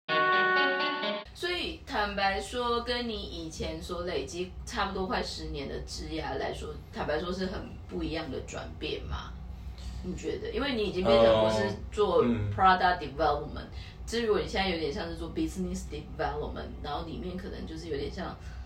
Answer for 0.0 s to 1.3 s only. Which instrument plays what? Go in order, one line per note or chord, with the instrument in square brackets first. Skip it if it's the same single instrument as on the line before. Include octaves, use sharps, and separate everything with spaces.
[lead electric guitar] D#3 [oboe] F#4
[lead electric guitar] G3
C#4
D4
G#3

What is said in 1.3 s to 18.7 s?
所以坦白说，跟你以前所累积差不多快十年的枝芽来说，坦白说是很不一样的转变嘛。你觉得？因为你已经变成不是做嗯 product development，至于如果你现在有点像是做 business development，然后里面可能就是有点像